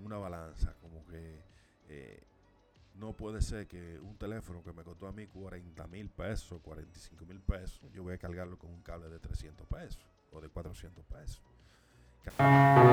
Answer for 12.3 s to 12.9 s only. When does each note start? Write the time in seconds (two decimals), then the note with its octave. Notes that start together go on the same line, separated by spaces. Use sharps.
12.39 C#3
12.76 B2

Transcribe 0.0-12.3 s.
una balanza, como que eh, no puede ser que un teléfono que me costó a mí 40 mil pesos, 45 mil pesos, yo voy a cargarlo con un cable de 300 pesos o de 400 pesos, que